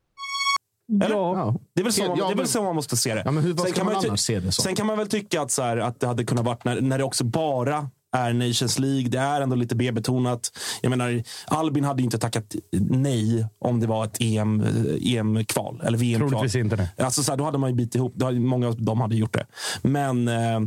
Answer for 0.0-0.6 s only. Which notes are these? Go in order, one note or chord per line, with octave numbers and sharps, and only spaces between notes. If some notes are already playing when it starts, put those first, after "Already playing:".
C#6